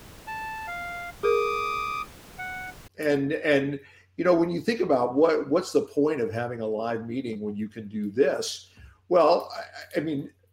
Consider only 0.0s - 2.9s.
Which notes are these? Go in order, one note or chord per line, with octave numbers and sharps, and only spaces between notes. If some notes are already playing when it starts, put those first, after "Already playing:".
A5
F5
G#4 A#4 D6 D#6
F#5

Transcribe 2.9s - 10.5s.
And and you know when you think about what what's the point of having a live meeting when you can do this? Well, I, I mean,